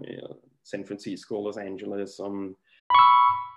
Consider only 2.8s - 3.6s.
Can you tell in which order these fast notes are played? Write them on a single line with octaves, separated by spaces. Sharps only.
B5 C#6 E6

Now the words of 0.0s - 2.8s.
Ja, San Francisco, Los Angeles, ähm,